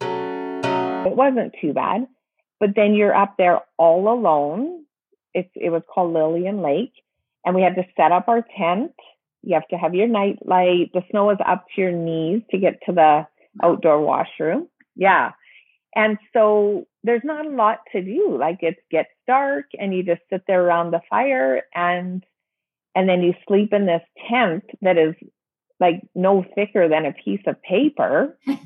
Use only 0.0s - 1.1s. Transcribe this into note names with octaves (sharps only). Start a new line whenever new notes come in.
F#3 A3 C#4
F#3 A3 C#4 D#5 F5